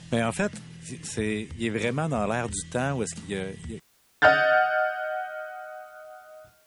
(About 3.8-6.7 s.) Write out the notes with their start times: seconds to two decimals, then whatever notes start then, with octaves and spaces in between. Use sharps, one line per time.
4.22 D#5 F#5 F6 G6 A6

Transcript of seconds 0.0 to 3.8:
Mais en fait, c'est, il est vraiment dans l'air du temps où est-ce qu'il a,